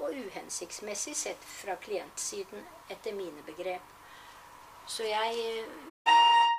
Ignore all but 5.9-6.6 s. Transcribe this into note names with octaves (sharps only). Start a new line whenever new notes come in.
A#5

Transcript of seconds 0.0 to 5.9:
og uhensiktsmessig sett fra klientsiden, etter mine begrep. Så jeg,